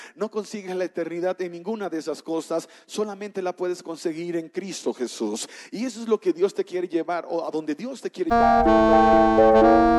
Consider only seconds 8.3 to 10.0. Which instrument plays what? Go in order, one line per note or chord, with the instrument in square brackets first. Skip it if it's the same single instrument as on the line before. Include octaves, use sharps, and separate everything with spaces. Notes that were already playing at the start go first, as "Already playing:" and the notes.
Already playing: [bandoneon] A#3
[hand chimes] A#4 E5 G5
[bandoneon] A3 [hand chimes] E4
[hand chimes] A#4 E5 G5
E4
A4 C#5 G5
[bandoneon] A3
[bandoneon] A#3 [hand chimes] E4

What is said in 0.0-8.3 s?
No consigues la eternidad en ninguna de esas cosas. Solamente la puedes conseguir en Cristo Jesús. Y eso es lo que Dios te quiere llevar o a donde Dios te quiere